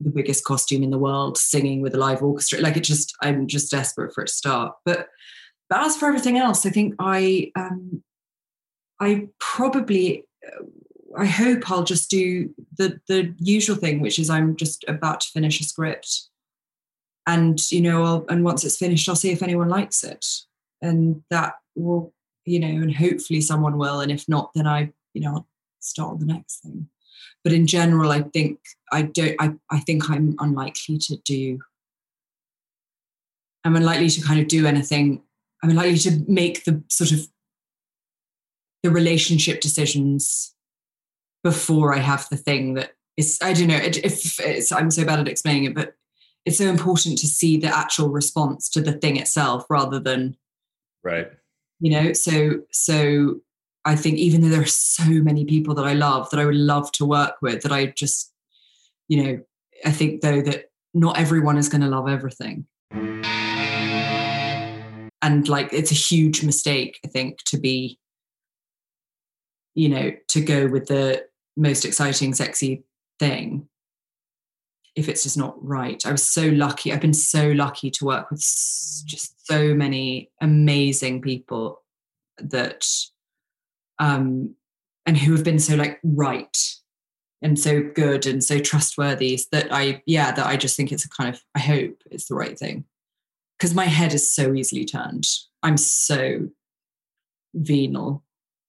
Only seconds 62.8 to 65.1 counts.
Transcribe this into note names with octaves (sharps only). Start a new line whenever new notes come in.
A2
G#3 B3 A#5
C#3 F5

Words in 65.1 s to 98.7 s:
and like it's a huge mistake i think to be you know to go with the most exciting sexy thing if it's just not right. I was so lucky. I've been so lucky to work with just so many amazing people that um and who have been so like right and so good and so trustworthy that i yeah that i just think it's a kind of i hope it's the right thing. Because my head is so easily turned. I'm so venal.